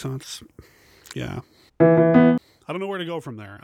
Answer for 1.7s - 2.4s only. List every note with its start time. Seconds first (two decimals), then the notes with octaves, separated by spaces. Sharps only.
1.80 E3
1.97 E3
2.14 B3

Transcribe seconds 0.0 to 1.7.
So it's yeah,